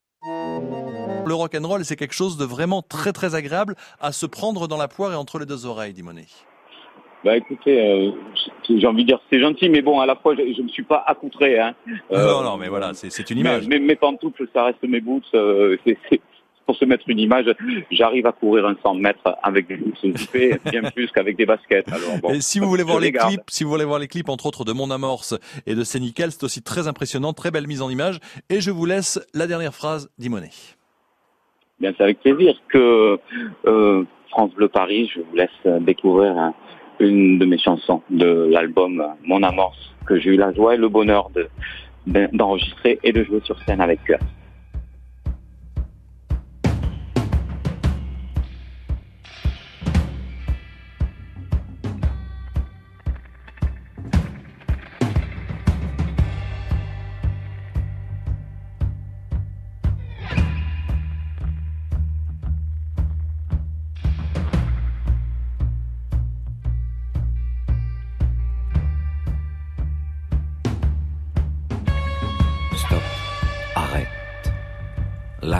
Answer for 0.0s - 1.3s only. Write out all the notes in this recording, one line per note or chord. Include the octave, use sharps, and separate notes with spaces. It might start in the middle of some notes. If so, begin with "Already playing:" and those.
E3 A#5
E2
C3
A#3 A#5
A2 A#5
G3
A#5